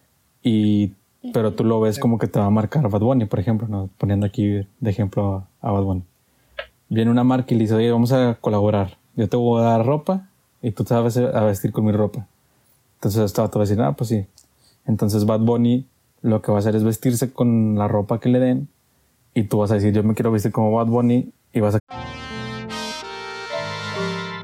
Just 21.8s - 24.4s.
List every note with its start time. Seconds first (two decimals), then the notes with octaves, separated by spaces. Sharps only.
21.91 A#1 D#2 C#3 C4 F#5 A5
22.31 B1 F3 A3
22.69 A#1 C4 D#4
23.02 A3 G4 A4 A#4
23.50 G#2 D#3 D5 E5 B5 C6 A6
23.94 F3 G4 D#5